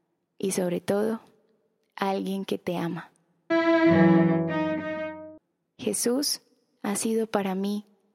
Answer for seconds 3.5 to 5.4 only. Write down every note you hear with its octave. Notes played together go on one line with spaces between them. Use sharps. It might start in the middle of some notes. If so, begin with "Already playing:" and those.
Already playing: E4
F#2 E3
D#4
D#4